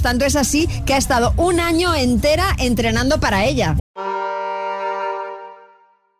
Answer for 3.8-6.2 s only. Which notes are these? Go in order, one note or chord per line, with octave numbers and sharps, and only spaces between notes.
G3 A#4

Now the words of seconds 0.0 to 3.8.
Tanto es así que ha estado un año entera entrenando para ella.